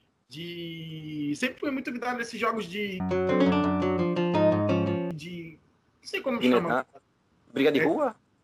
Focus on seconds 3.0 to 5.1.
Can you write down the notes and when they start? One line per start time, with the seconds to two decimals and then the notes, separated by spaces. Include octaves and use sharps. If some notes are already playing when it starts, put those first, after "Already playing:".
Already playing: F#2
3.11 F#3
3.29 D3 C4
3.40 C#4
3.46 F#2
3.52 D4
3.64 F#2
3.82 F#3
3.99 F3
4.16 F3
4.34 G#2 D#4
4.52 G#2
4.69 F3 C#4
4.87 F3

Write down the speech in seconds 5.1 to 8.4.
de... Não sei como chama. Briga de é. rua?